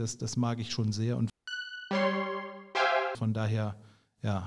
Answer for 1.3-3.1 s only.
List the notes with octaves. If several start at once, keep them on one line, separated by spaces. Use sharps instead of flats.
F#6
G3 C#5 C6
G4 C5 E5 F5 G5 G#5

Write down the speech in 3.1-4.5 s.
von daher ja,